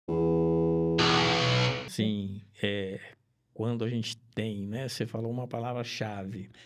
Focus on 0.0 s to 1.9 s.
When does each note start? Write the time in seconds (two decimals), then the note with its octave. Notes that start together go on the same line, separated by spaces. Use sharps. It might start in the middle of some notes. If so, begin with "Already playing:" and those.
0.08 E2
0.99 B1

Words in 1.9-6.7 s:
Sim, é, quando a gente tem, né? Você falou uma palavra-chave.